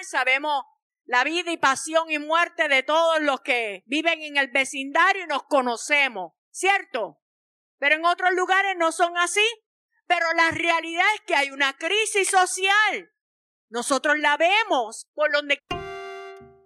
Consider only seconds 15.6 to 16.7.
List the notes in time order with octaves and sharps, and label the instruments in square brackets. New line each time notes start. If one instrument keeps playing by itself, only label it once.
[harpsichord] F4 [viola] G4 F5